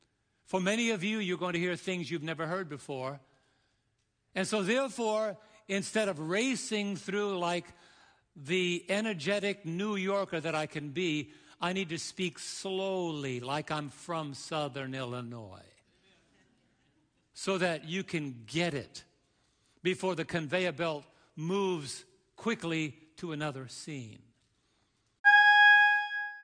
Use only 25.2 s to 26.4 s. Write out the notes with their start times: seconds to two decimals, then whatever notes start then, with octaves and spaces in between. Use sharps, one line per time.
25.26 G#5